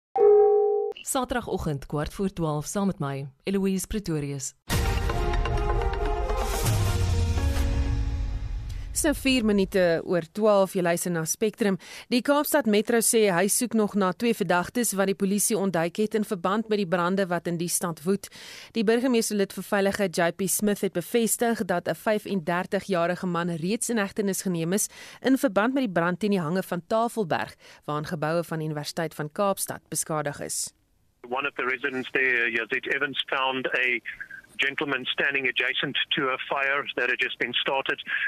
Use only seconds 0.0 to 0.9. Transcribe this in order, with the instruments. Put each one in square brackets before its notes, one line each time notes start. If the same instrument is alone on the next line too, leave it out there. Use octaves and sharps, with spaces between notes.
[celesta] G#4 A#4 G5